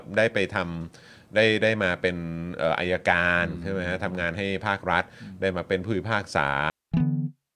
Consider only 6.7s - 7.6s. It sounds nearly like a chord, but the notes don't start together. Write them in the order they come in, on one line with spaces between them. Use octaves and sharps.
E3 B3 D3